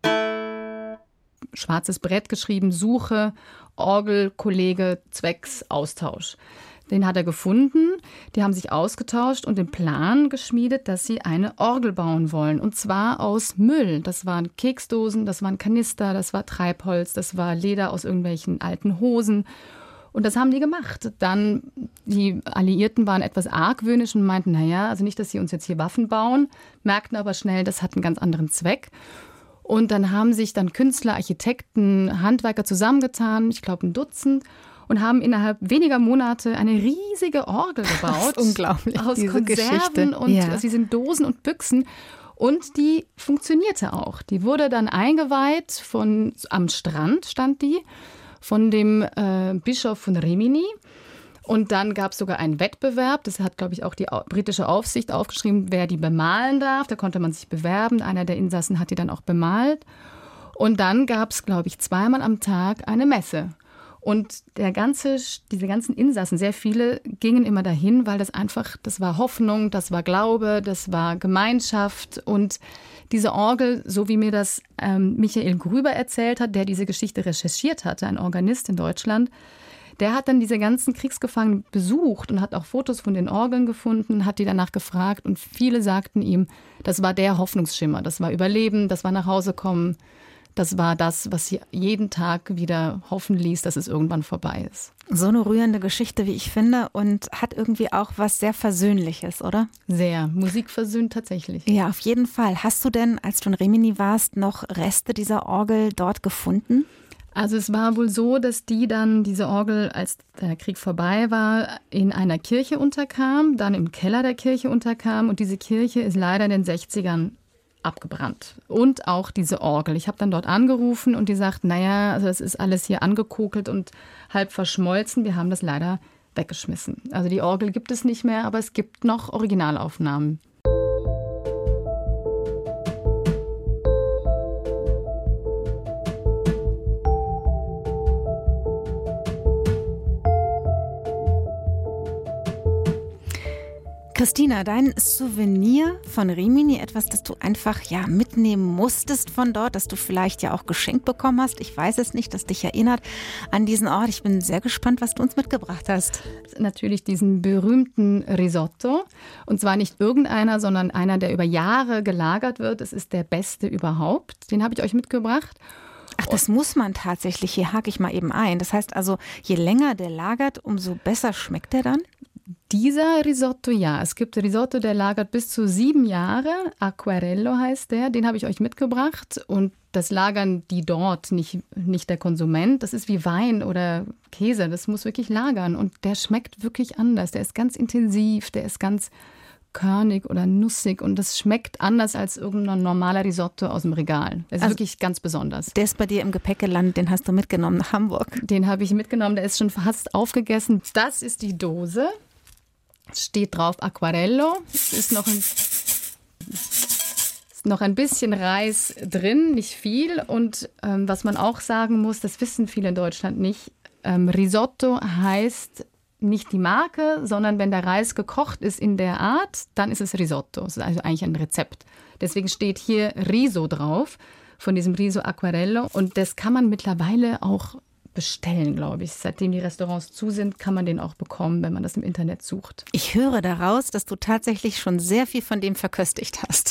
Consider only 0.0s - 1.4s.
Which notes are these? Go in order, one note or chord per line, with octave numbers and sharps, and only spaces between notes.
A3 E4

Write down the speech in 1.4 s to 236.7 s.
schwarzes Brett geschrieben, Suche Orgelkollege zwecks Austausch. Den hat er gefunden, die haben sich ausgetauscht und den Plan geschmiedet, dass sie eine Orgel bauen wollen. Und zwar aus Müll. Das waren Keksdosen, das waren Kanister, das war Treibholz, das war Leder aus irgendwelchen alten Hosen. Und das haben die gemacht. Dann, die Alliierten waren etwas argwöhnisch und meinten, naja, also nicht, dass sie uns jetzt hier Waffen bauen, merkten aber schnell, das hat einen ganz anderen Zweck. Und dann haben sich dann Künstler, Architekten, Handwerker zusammengetan, ich glaube ein Dutzend, und haben innerhalb weniger Monate eine riesige Orgel gebaut. unglaublich. Aus Konserven Geschichte. und ja. aus diesen Dosen und Büchsen. Und die funktionierte auch. Die wurde dann eingeweiht von, am Strand stand die, von dem äh, Bischof von Rimini. Und dann gab es sogar einen Wettbewerb. Das hat, glaube ich, auch die britische Aufsicht aufgeschrieben, wer die bemalen darf. Da konnte man sich bewerben. Einer der Insassen hat die dann auch bemalt. Und dann gab es, glaube ich, zweimal am Tag eine Messe. Und der ganze, diese ganzen Insassen, sehr viele gingen immer dahin, weil das einfach, das war Hoffnung, das war Glaube, das war Gemeinschaft. Und diese Orgel, so wie mir das ähm, Michael Grüber erzählt hat, der diese Geschichte recherchiert hatte, ein Organist in Deutschland, der hat dann diese ganzen Kriegsgefangenen besucht und hat auch Fotos von den Orgeln gefunden, hat die danach gefragt und viele sagten ihm, das war der Hoffnungsschimmer, das war Überleben, das war nach Hause kommen, das war das, was sie jeden Tag wieder hoffen ließ, dass es irgendwann vorbei ist. So eine rührende Geschichte, wie ich finde, und hat irgendwie auch was sehr Versöhnliches, oder? Sehr. Musik versöhnt tatsächlich. Ja, auf jeden Fall. Hast du denn, als du in Rimini warst, noch Reste dieser Orgel dort gefunden? Also es war wohl so, dass die dann, diese Orgel, als der Krieg vorbei war, in einer Kirche unterkam, dann im Keller der Kirche unterkam und diese Kirche ist leider in den 60ern abgebrannt. Und auch diese Orgel. Ich habe dann dort angerufen und die sagt, naja, also das ist alles hier angekokelt und halb verschmolzen. Wir haben das leider weggeschmissen. Also die Orgel gibt es nicht mehr, aber es gibt noch Originalaufnahmen. Christina, dein Souvenir von Rimini, etwas, das du einfach ja mitnehmen musstest von dort, das du vielleicht ja auch geschenkt bekommen hast. Ich weiß es nicht, das dich erinnert an diesen Ort. Ich bin sehr gespannt, was du uns mitgebracht hast. Natürlich diesen berühmten Risotto. Und zwar nicht irgendeiner, sondern einer, der über Jahre gelagert wird. Es ist der beste überhaupt. Den habe ich euch mitgebracht. Ach, das muss man tatsächlich. Hier hake ich mal eben ein. Das heißt also, je länger der lagert, umso besser schmeckt der dann? Dieser Risotto, ja. Es gibt Risotto, der lagert bis zu sieben Jahre. Aquarello heißt der. Den habe ich euch mitgebracht. Und das lagern die dort, nicht, nicht der Konsument. Das ist wie Wein oder Käse. Das muss wirklich lagern. Und der schmeckt wirklich anders. Der ist ganz intensiv. Der ist ganz körnig oder nussig und das schmeckt anders als irgendein normaler Risotto aus dem Regal. Das ist also wirklich ganz besonders. Der ist bei dir im Gepäck gelandet, den hast du mitgenommen nach Hamburg. Den habe ich mitgenommen, der ist schon fast aufgegessen. Das ist die Dose steht drauf Aquarello. Es ist noch ein, ist noch ein bisschen Reis drin, nicht viel. Und ähm, was man auch sagen muss, das wissen viele in Deutschland nicht, ähm, Risotto heißt nicht die Marke, sondern wenn der Reis gekocht ist in der Art, dann ist es Risotto. Das ist also eigentlich ein Rezept. Deswegen steht hier Riso drauf, von diesem Riso Aquarello. Und das kann man mittlerweile auch bestellen, glaube ich. Seitdem die Restaurants zu sind, kann man den auch bekommen, wenn man das im Internet sucht. Ich höre daraus, dass du tatsächlich schon sehr viel von dem verköstigt hast.